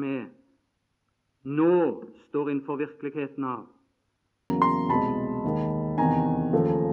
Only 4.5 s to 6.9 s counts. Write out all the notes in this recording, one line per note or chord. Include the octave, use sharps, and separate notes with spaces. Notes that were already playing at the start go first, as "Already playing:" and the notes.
Already playing: E2 C#3 F#3 A#3 A#5
A#5 C6
C2 B2 G#3 A5 B5
D#2 D#3 G#3
E2 C3 D#3 G#5 A#5
D#2 C#3 F3 A3